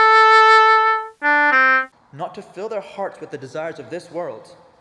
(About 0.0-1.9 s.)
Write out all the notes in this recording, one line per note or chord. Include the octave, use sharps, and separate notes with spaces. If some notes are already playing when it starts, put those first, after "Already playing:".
Already playing: A4
D4
C4